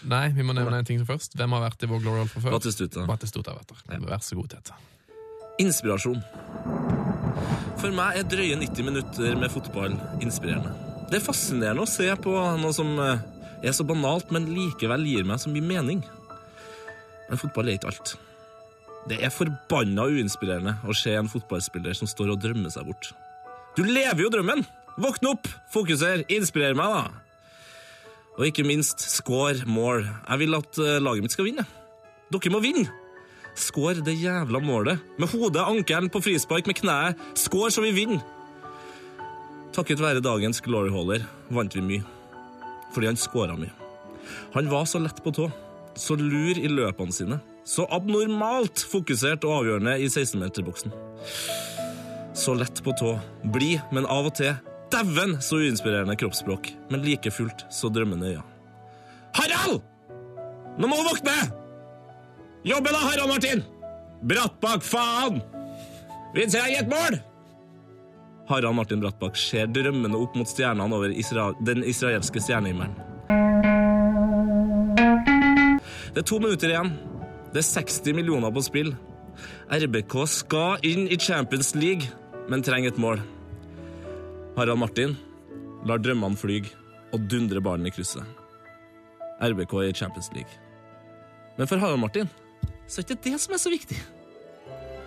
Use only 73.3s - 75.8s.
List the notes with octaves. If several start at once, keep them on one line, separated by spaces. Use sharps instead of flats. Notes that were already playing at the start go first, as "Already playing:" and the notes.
Already playing: G#3
G#3
A#3
C#4
C#4
C#4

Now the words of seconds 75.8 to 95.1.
Det er to minutter igjen. Det er 60 millioner på spill. RBK skal inn i Champions League, men trenger et mål. Harald Martin lar drømmene flyge og dundrer ballen i krysset. RBK er i Champions League. Men for Harald Martin så er det ikke det som er så viktig.